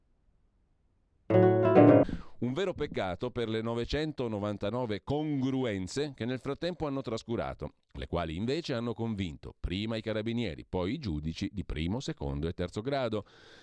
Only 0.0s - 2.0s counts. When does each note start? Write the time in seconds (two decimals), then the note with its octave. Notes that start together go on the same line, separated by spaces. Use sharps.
1.30 A2 F#3
1.42 F#4
1.63 E4 F4
1.75 A#2 D3 G#3 B3
1.87 G#2 C#3 D#4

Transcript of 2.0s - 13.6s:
Un vero peccato per le 999 congruenze che nel frattempo hanno trascurato, le quali invece hanno convinto prima i carabinieri, poi i giudici di primo, secondo e terzo grado